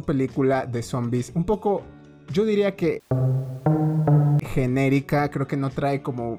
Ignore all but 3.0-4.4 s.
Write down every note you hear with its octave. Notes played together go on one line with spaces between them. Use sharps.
C3
D#3
D3